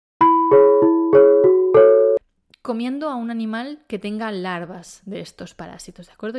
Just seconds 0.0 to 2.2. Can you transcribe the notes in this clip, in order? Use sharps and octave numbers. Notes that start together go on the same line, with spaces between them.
E4 B5
G#4 C#5
E4
G#4 C#5
F#4
A4 C#5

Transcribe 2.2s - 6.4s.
comiendo a un animal que tenga larvas de estos parásitos, ¿de acuerdo?